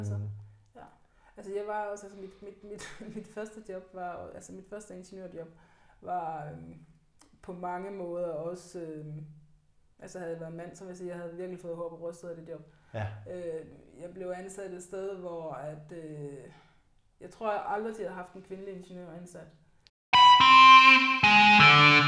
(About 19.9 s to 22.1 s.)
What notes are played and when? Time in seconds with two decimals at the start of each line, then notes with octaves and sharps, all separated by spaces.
20.15 B5
20.41 C4
21.24 G#3
21.60 D3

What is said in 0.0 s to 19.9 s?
altså, Mm. altså, jeg var også, altså, mit, mit, mit, mit første job var, altså, mit første ingeniørjob var øhm, på mange måder også, øhm, altså havde jeg været mand, så vil jeg sige, jeg havde virkelig fået hår på brystet af det job. Ja. Øh, jeg blev ansat et sted, hvor at, øh, jeg tror jeg aldrig, de havde haft en kvindelig ingeniør ansat.